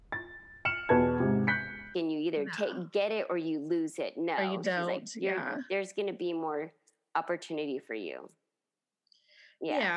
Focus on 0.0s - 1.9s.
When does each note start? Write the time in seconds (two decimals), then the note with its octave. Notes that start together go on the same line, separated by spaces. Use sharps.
0.12 A6
0.65 F6 C#7 E7 F#7
0.89 E2 B2 B4 A5 G#6
1.20 G#2 C3
1.47 F#6 G6 B6 C#7